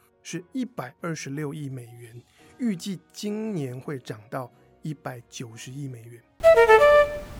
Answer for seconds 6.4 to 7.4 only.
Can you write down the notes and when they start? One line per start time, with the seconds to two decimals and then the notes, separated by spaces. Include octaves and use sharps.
6.44 E5
6.56 A#4
6.68 A4
6.80 D5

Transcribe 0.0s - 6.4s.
是一百二十六亿美元，预计今年会涨到一百九十亿美元，